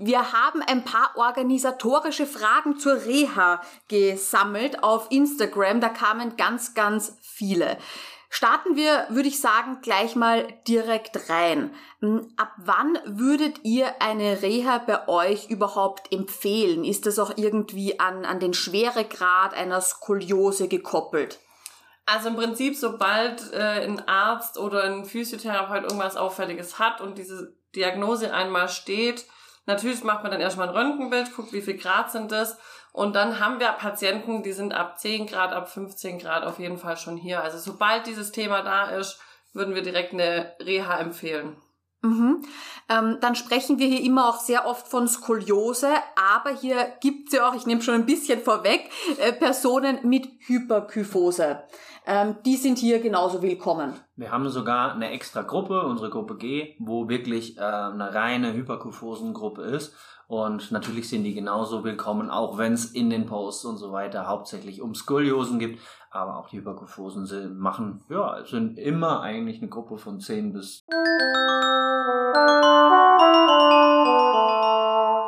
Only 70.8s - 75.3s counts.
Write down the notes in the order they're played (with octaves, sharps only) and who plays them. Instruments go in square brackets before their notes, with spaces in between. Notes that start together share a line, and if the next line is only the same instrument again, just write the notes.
[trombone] E4 [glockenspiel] G6
[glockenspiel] A6
[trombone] C4 [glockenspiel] G6
[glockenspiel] E6
D6
E6
[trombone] B3
[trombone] D4 [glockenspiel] F#6
[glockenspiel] D6
C6
[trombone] F#4
[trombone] E4 [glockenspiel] B5
[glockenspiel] B5
[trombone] D4 [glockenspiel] C6
[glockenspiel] B5
A5
B5
[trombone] B3 [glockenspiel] A5
[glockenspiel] B5
[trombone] A3 [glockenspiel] C6
[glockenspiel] A5
B5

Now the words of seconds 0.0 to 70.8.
Wir haben ein paar organisatorische Fragen zur Reha gesammelt auf Instagram. Da kamen ganz, ganz viele. Starten wir, würde ich sagen, gleich mal direkt rein. Hm, ab wann würdet ihr eine Reha bei euch überhaupt empfehlen? Ist das auch irgendwie an, an den Schweregrad einer Skoliose gekoppelt? Also im Prinzip, sobald äh, ein Arzt oder ein Physiotherapeut irgendwas Auffälliges hat und diese Diagnose einmal steht, natürlich macht man dann erstmal ein Röntgenbild, guckt, wie viel Grad sind das. Und dann haben wir Patienten, die sind ab 10 Grad, ab 15 Grad auf jeden Fall schon hier. Also sobald dieses Thema da ist, würden wir direkt eine Reha empfehlen. Mhm. Ähm, dann sprechen wir hier immer auch sehr oft von Skoliose, aber hier gibt's ja auch, ich nehme schon ein bisschen vorweg, äh, Personen mit Hyperkyphose. Ähm, die sind hier genauso willkommen. Wir haben sogar eine extra Gruppe, unsere Gruppe G, wo wirklich äh, eine reine Hyperkyphosengruppe ist. Und natürlich sind die genauso willkommen, auch wenn es in den Posts und so weiter hauptsächlich um Skoliosen gibt. Aber auch die Hyperkyphosen sind, machen, ja, sind immer eigentlich eine Gruppe von 10 bis